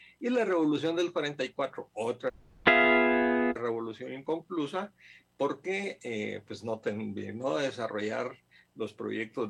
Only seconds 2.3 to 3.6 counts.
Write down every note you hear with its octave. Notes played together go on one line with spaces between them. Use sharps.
B3 F4 G#4 E5 F5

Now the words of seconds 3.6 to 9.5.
revolución inconclusa, porque pues no terminó de desarrollar los proyectos